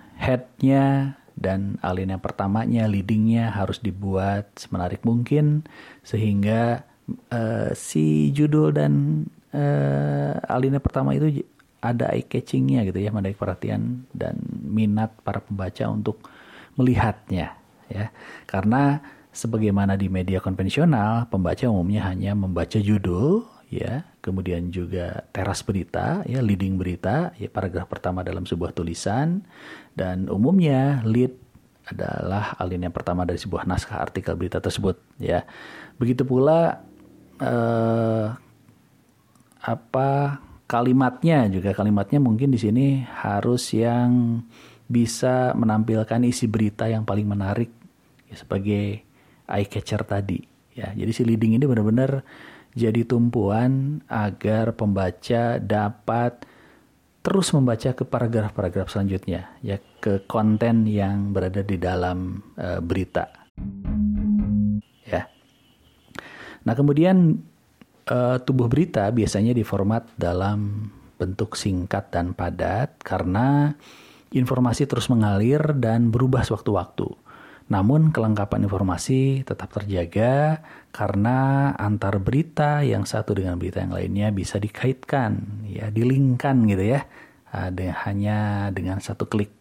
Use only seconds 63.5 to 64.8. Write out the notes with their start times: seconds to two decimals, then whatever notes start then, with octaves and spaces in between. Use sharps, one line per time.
63.58 G2
63.85 D#2 G#3
64.15 G#3 D4
64.39 A#1 G#2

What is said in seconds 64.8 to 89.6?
ya. Nah, kemudian uh, tubuh berita biasanya diformat dalam bentuk singkat dan padat karena informasi terus mengalir dan berubah sewaktu-waktu. Namun kelengkapan informasi tetap terjaga karena antar berita yang satu dengan berita yang lainnya bisa dikaitkan, ya, dilingkan gitu ya, ada hanya dengan satu klik.